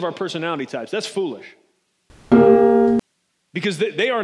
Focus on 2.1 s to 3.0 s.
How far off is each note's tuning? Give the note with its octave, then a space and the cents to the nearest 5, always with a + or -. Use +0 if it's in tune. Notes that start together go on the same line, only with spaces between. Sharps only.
A#3 +0 G4 +30 A#4 +0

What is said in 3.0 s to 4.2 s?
Because they, they are